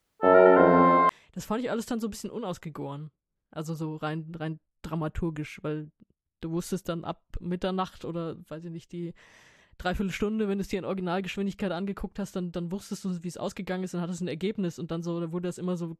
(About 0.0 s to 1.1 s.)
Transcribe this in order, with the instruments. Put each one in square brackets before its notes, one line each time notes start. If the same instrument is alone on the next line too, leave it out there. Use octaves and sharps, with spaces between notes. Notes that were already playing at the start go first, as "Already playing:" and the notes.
[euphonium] F#2 [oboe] A4
[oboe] A#4
A4
[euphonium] F2 [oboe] C5